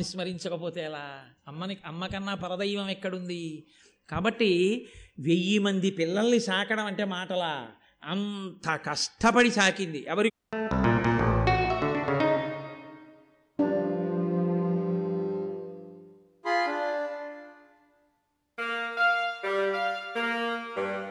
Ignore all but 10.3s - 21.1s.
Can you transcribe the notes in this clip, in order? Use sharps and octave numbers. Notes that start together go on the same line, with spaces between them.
A3
C2
A#2
A#2
A1
F#4
E5
D3
D4
C#3
D#4
G2 F3 D4
F4 G#4 B5 C6
D4
A#3
F5
G3
F5
A#3
G2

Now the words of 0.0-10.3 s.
స్మరించకపోతే ఎలా? అమ్మని అమ్మకన్నా పరదైవం ఎక్కడుంది? కాబట్టి వెయ్యి మంది పిల్లల్ని సాకడం అంటే మాటలా? అంత కష్టపడి సాకింది. ఎవరి